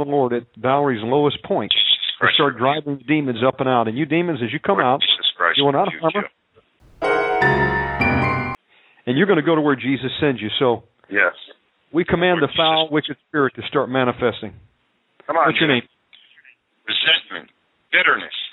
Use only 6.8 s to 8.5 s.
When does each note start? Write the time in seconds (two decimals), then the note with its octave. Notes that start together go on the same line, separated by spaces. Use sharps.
7.02 E4 G#4 A#4 C5 F#5
7.41 C#2 F#3 G#4 A#5 A6
7.99 F1 G2 B2 G5 D7
8.22 C6 C7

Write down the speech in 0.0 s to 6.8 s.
the Lord at Valerie's lowest point to start driving demons up and out. And you demons, as you come Lord out, You are not a rebuke?